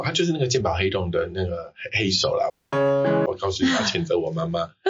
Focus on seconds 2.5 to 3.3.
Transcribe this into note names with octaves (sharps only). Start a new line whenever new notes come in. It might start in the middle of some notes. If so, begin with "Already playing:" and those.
C#3 C#5
E3 G#3